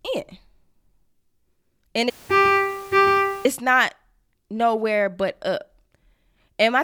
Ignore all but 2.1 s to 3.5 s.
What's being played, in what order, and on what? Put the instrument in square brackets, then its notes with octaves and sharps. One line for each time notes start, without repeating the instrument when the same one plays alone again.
[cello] G4
G4